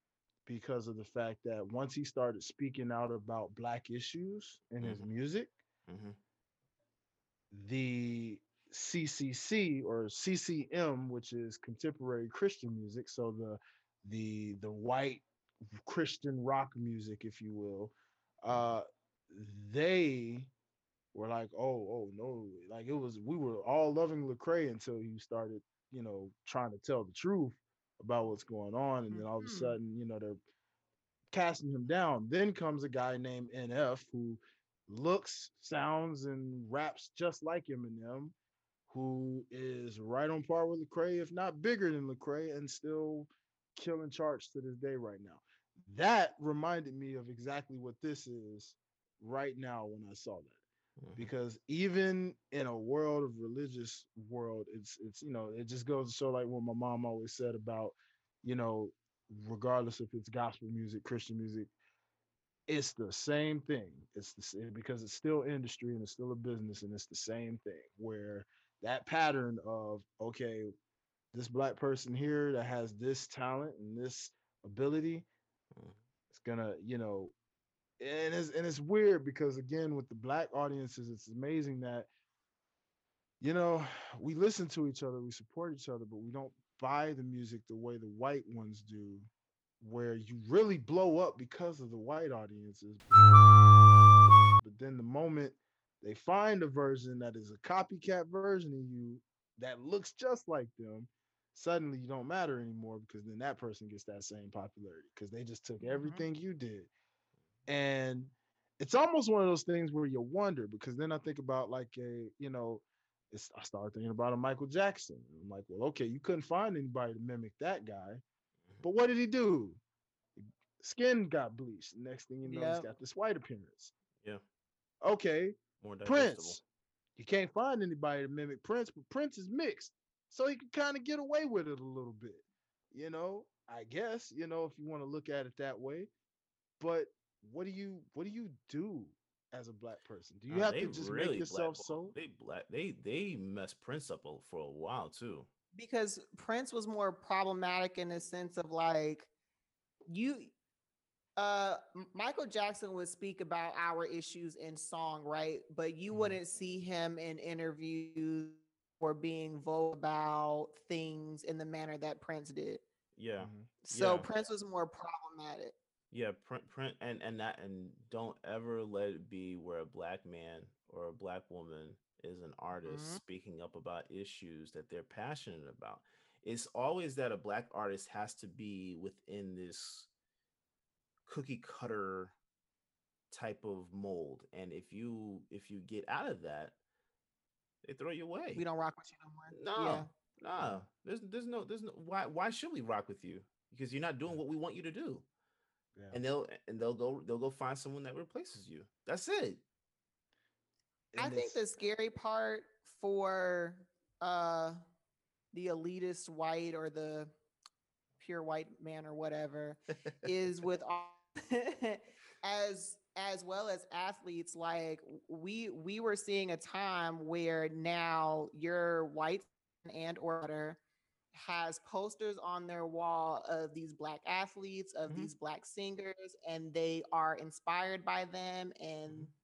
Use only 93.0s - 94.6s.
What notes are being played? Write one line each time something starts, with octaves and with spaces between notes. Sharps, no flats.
G#2 E6
D6
C#6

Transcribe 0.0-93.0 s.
because of the fact that once he started speaking out about black issues in his Mhm. music, Mhm. the CCC or CCM, which is contemporary Christian music, so the the the white Christian rock music, if you will, uh, they were like, oh, oh no, like it was we were all loving Lecrae until he started, you know, trying to tell the truth about what's going on, and then all of a Mhm. sudden, you know, they're casting him down. Then comes a guy named NF who looks, sounds, and raps just like Eminem, who is right on par with Lecrae, if not bigger than Lecrae, and still killing charts to this day right now. That reminded me of exactly what this is right now when I saw that. Mhm. Because even in a world of religious world, it's it's you know, it just goes to show like what my mom always said about, you know, regardless if it's gospel music, Christian music, it's the same thing. It's the same because it's still industry and it's still a business and it's the same thing where that pattern of okay, this black person here that has this talent and this ability, Mhm. it's gonna, you know, and it's and it's weird because again with the black audiences, it's amazing that you know we listen to each other, we support each other, but we don't buy the music the way the white ones do, where you really blow up because of the white audiences.